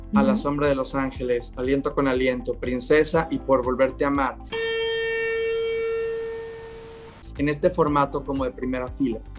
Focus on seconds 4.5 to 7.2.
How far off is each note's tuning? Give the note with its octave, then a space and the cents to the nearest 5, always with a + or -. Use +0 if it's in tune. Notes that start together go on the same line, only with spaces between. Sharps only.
A#4 -45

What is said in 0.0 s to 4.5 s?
a la sombra de los ángeles, aliento con aliento, princesa y por volverte a amar,